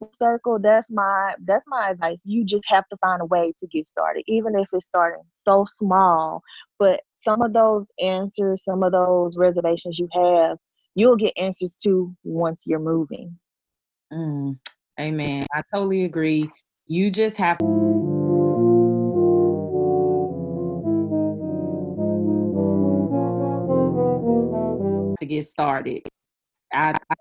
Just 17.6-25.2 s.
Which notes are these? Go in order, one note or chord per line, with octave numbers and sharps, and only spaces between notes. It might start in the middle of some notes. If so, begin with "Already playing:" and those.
Already playing: G#2 F3 E4
G2 D3 F3
F4
A#2 F3
G2 D#3 F4
F#2 D3 F3 F#4
F2 C#3 E3
F4
G#2 D#3 E4
D#4
F#2 D3 F3 D#4
G#2 F3 D#4
D#4
G2 E3 D4
C#4
A#2 F3 C#4
C#4
F2 C3 D#3 C4
B3
E2 B2 A#3
A3
G2 E3 G3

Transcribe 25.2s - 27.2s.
to get started. I, I